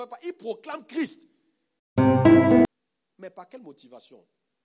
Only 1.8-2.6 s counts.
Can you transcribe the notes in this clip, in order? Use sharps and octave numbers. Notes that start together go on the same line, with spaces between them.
C3
E4
B3